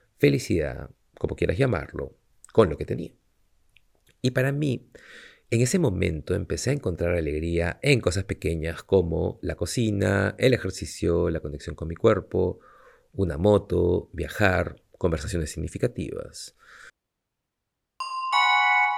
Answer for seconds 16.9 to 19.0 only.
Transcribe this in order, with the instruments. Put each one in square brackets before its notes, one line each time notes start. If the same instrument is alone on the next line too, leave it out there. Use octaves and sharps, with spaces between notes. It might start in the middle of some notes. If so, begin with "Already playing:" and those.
[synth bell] C6
[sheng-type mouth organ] F#5 B5 [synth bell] G#5 C#6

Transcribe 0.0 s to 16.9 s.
felicidad, como quieras llamarlo, con lo que tenía. Y para mí, en ese momento empecé a encontrar alegría en cosas pequeñas como la cocina, el ejercicio, la conexión con mi cuerpo, una moto, viajar, conversaciones significativas.